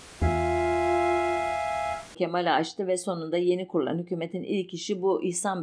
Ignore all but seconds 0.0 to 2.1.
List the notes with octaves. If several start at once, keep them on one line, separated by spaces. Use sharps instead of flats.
E2 F4 E5 F5 G#5